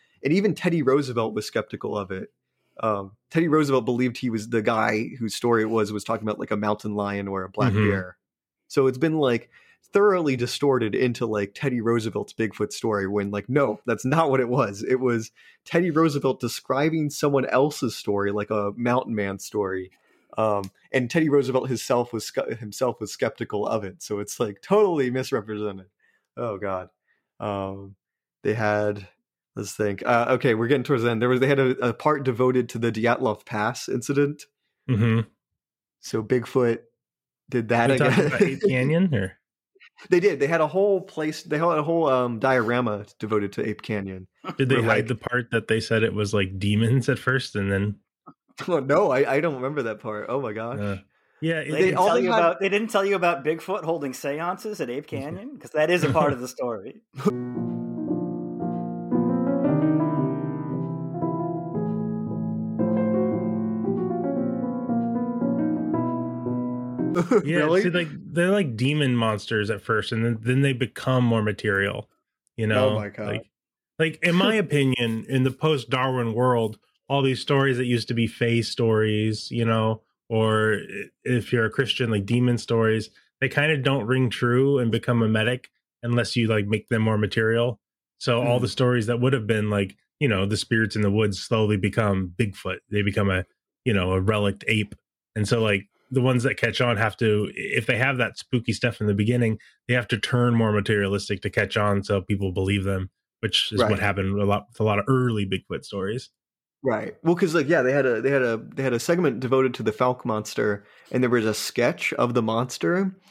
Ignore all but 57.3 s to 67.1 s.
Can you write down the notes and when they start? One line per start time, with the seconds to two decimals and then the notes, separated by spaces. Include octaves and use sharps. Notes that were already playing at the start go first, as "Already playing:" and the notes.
Already playing: B2 F#4
57.55 A#2 F3
57.97 D#4
58.07 A#2 F3 D4
58.60 A#2 F3 A#3
59.11 A#2 F3 B3
59.29 C4
59.46 C#4
59.64 C3 D#3 D4
59.82 D#4
60.00 E4
60.17 C3 D#3
60.69 C3 E3
61.14 F4
61.22 C3 E3 E4
61.39 F4
61.57 F4
61.74 A2 E3 G#4
62.26 A2 E3
62.79 A2 F3 C5
62.97 C5
63.14 F#4
63.31 A2 F3
63.84 A#2 F3 G4
63.97 F#4
64.10 F4
64.24 C#4
64.36 A#2 F3 C4
64.62 B3
64.89 A#2 F3 A#3
65.15 B3
65.41 A#2 F3 C#4
65.59 D#4
65.76 D#4
65.93 B2 E4
66.46 B2
66.98 C3 F3 D#4